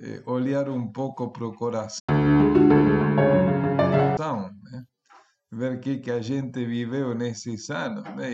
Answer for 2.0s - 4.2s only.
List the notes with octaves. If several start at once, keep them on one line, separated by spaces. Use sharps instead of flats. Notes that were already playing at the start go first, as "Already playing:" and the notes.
D2
D3
G#3
D3 F#4
D2 A4
G#3
D2
C#3 C#5
F#2
C#3
C#3
F#2 D5
C#3 E5
F#5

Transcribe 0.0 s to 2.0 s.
eh, olhar um pouco para